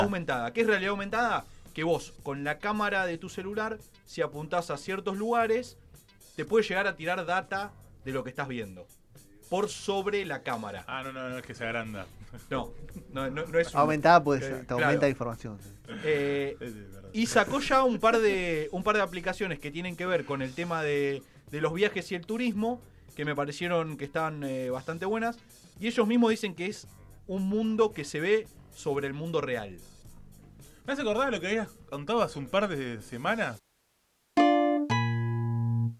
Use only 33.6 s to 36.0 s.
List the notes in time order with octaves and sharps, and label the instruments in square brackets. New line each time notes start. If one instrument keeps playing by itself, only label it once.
[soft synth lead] D4 [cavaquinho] F4 D5
[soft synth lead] A#2 [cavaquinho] G#5 B5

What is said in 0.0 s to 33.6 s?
Aumentada. ¿Qué es realidad aumentada? Que vos, con la cámara de tu celular, si apuntás a ciertos lugares, te puede llegar a tirar data de lo que estás viendo. Por sobre la cámara. Ah, no, no, no, es que se agranda. No, no, no, no es un- Aumentada, pues Eh, te claro. aumenta información. Eh. Y sacó ya un par de un par de aplicaciones que tienen que ver con el tema de, de los viajes y el turismo, que me parecieron que están eh, bastante buenas. Y ellos mismos dicen que es un mundo que se ve sobre el mundo real. ¿Me has acordado de lo que habías contado hace un par de semanas?